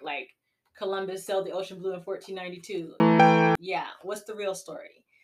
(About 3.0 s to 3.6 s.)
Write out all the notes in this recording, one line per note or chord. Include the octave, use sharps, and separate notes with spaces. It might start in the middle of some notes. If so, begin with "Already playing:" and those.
Already playing: E3 A3 A#5
E3 G5